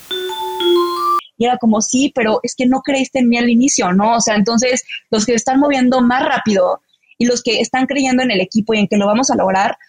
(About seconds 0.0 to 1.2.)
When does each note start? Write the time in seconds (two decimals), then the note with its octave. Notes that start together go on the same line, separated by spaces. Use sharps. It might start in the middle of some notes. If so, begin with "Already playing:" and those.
0.11 F#4
0.29 A5
0.60 F4
0.76 C6
0.96 D6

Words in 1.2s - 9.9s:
Y era como, sí, pero es que no creíste en mí al inicio, ¿no? O sea, entonces los que están moviendo más rápido y los que están creyendo en el equipo y en que lo vamos a lograr